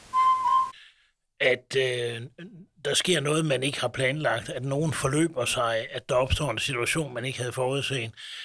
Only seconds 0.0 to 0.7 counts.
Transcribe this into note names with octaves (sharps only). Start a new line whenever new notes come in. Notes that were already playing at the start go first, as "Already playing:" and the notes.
C6
B5
C6